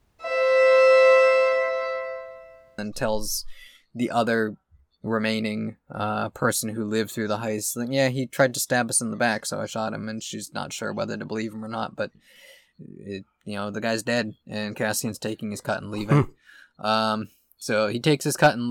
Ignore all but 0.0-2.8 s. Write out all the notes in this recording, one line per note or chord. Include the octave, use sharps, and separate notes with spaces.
C5 E5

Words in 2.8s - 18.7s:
then tells the other remaining uh, person who lived through the heist. Like, yeah, he tried to stab us in the back, so I shot him, and she's not sure whether to believe him or not. But it, you know, the guy's dead, and Cassian's taking his cut and leaving. um, so he takes his cut and